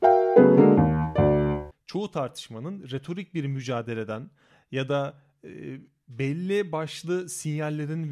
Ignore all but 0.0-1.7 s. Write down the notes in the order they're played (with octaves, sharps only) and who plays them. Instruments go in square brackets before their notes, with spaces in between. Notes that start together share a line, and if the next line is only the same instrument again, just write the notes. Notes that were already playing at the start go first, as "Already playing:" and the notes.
[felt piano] F#4 A#4 E5 F5 G5
C#3 F#3 A3 B3 G#4 B4
D3 G#3 A#3 F#4 A4
D#2
D2 D5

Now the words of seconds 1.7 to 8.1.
çoğu tartışmanın retorik bir mücadeleden ya da e, belli başlı sinyallerin